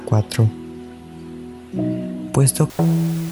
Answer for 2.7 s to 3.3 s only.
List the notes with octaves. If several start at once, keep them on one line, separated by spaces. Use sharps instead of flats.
E3